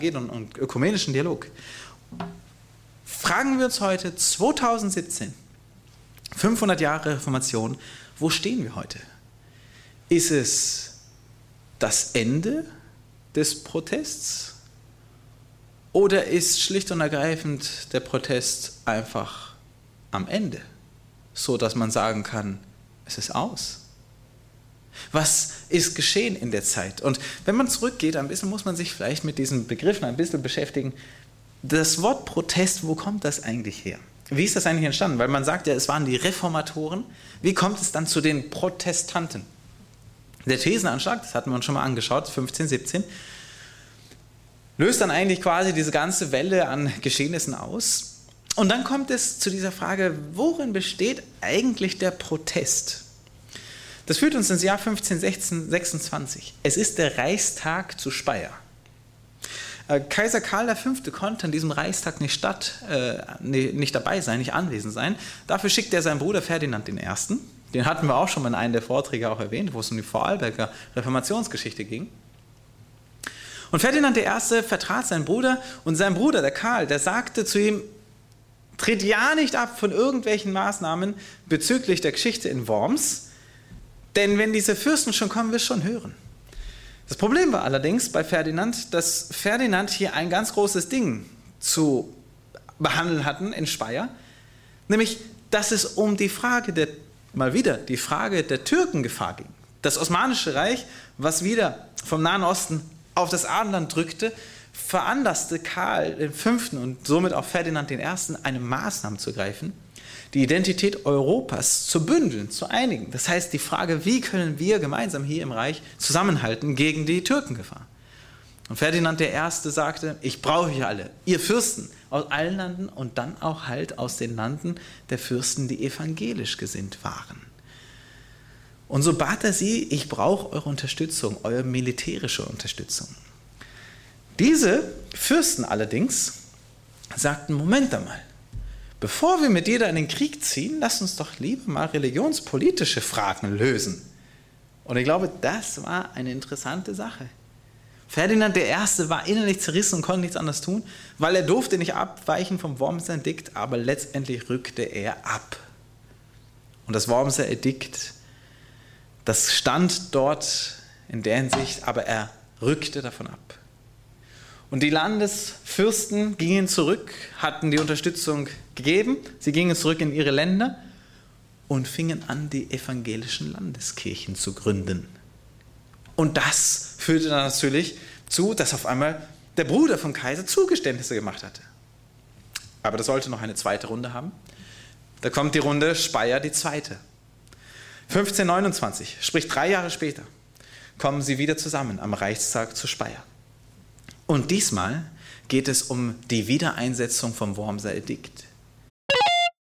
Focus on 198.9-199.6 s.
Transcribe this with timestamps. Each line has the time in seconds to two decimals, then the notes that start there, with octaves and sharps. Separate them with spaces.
199.10 C#5
199.15 B4
199.21 G#5
199.26 F5